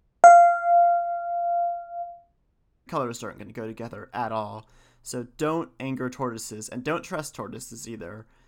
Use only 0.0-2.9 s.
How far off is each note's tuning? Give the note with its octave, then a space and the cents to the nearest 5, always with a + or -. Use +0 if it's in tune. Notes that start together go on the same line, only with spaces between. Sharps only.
F5 -15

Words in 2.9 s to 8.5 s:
colors aren't gonna go together at all. So don't anger tortoises and don't trust tortoises either